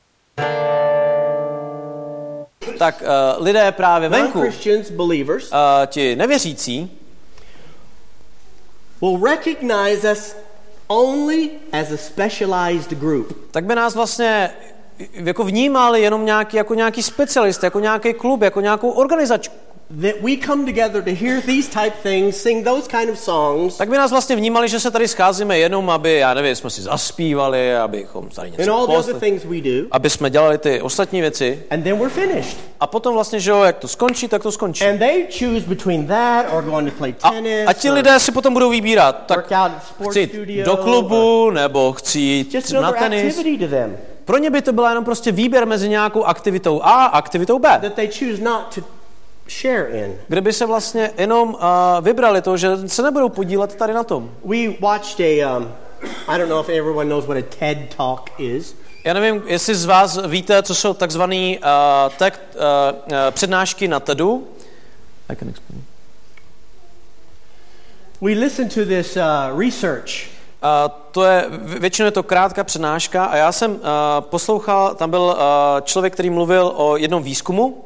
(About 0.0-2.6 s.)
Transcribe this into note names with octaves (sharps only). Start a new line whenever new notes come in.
D3 D#3 A#3 D4